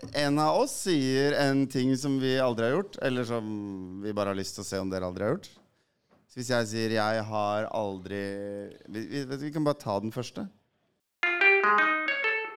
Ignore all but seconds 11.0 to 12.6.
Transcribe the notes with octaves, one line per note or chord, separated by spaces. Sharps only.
F4
G4
G#3
D#4
C#5
A4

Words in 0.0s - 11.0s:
en av oss sier en ting som vi aldri har gjort, eller som vi bare har lyst til å se om dere aldri har gjort. Så hvis jeg sier 'jeg har aldri' Vi, vi, vi kan bare ta den første.